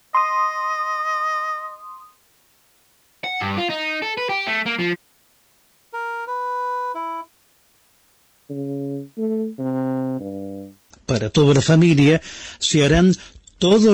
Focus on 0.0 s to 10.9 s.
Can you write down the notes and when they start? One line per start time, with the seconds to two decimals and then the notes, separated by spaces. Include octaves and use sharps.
0.15 D#5 C6 D#6
3.24 F#5
3.40 G2
3.57 F4
3.69 D#4
4.02 A4
4.17 B4
4.29 G4
4.47 A3
4.66 A#3
4.79 F3
5.93 A#4
6.27 B4
6.95 E4
8.50 C#3
9.17 A3
9.59 C3
10.20 G2